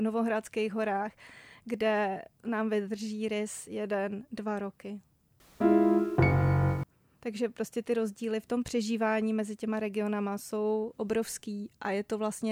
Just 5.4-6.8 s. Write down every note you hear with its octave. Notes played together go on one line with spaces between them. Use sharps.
G#3 E4 F4
F#1 C#7